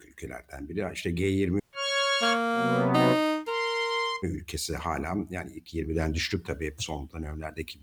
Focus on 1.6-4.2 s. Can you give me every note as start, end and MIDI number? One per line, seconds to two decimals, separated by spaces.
1.75 2.33 73
1.75 2.33 85
1.75 2.33 89
2.22 2.89 58
2.55 3.11 48
2.55 3.11 54
2.55 3.11 59
2.94 3.39 63
3.48 4.20 70
3.48 4.16 84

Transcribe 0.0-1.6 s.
ülkelerden biri. İşte G20